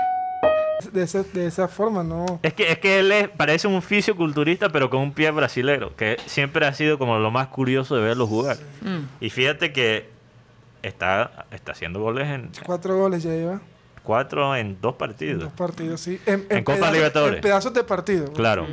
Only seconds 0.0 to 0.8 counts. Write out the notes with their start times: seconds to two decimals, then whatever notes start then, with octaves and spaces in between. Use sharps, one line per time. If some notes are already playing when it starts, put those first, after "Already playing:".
Already playing: F#5
0.43 D#5